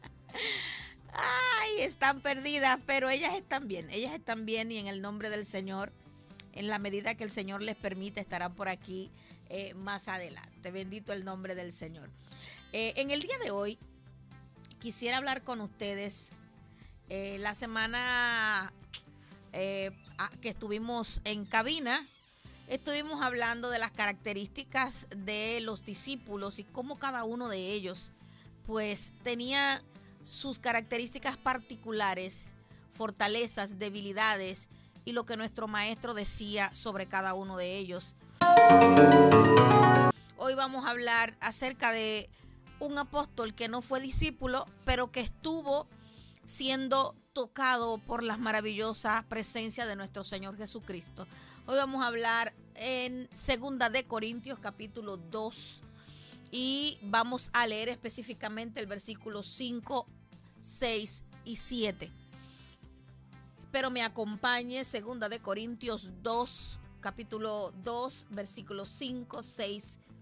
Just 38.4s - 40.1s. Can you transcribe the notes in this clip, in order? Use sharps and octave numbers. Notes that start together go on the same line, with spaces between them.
F4
A#4
F#2
A#3
D3
B5
A2
A#5
B2
G#4
F#4
C#5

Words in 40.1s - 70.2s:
Hoy vamos a hablar acerca de un apóstol que no fue discípulo, pero que estuvo siendo tocado por la maravillosa presencia de nuestro Señor Jesucristo. Hoy vamos a hablar en Segunda de Corintios capítulo 2 y vamos a leer específicamente el versículo 5, 6 y 7. Pero me acompañe Segunda de Corintios 2 capítulo 2 versículos 5, 6